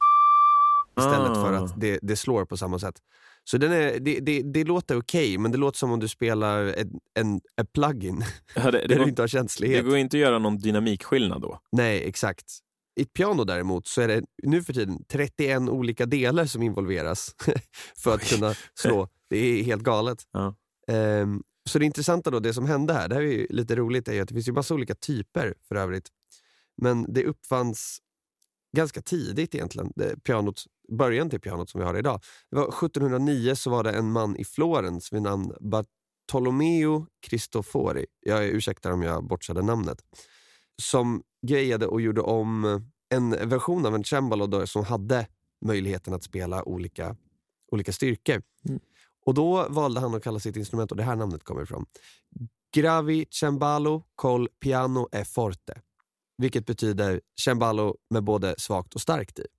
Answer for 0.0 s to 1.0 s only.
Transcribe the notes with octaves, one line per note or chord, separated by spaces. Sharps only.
D6